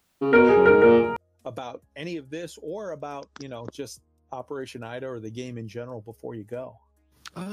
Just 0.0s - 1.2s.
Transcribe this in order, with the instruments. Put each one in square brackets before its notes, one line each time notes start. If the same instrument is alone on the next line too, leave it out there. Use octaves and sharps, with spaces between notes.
[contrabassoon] C#3
[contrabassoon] B2 [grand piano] A#4
[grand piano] G#4
[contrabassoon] F#2
[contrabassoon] G#2 [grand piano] A#4
[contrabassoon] A#2 [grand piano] A#4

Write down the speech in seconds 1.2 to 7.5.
about any of this, or about you know just Operation Ida or the game in general before you go. Uh,